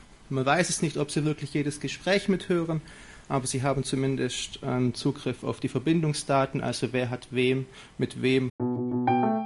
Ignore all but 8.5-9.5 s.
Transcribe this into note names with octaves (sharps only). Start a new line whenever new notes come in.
B2
B2
B2
B2 G5
A3